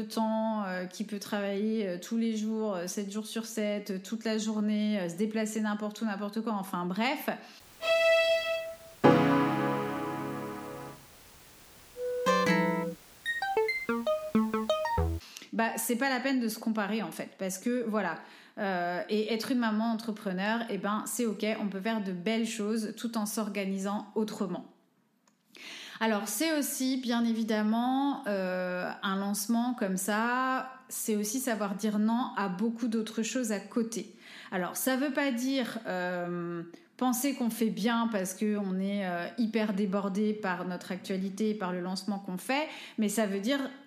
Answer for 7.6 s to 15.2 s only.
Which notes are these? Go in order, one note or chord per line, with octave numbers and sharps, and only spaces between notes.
E5
G#2 C#3 E3 B3 C#4
B4
F#3 D4 G4 C5 D5
F3 G3 D#4 E4 A4 A#5
A#6
G5
A4
C7
A#3
D#5
A3
A3
D#5
A#5
E2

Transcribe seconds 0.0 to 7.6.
temps, qui peut travailler tous les jours, 7 jours sur 7, toute la journée, se déplacer n'importe où, n'importe quoi, enfin bref,